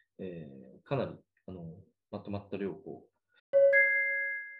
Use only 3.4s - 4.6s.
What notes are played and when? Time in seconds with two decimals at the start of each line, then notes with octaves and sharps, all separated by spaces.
3.53 C#5
3.73 G#6 C7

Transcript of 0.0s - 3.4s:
えーかなり、あの、まとまった量を